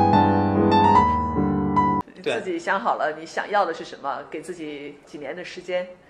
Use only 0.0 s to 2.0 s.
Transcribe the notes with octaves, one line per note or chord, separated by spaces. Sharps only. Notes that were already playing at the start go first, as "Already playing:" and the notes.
Already playing: G2 E3 G#3 B3 G5 G#5
G2 A5
E3 G#3 B3
A5
A#5
D#2 B5
D3 G3
B5